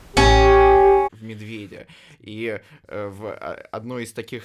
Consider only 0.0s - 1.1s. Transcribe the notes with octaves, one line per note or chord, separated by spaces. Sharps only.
A1 C#4 G4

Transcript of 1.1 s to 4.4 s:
в медведя. И э, в а, одной из таких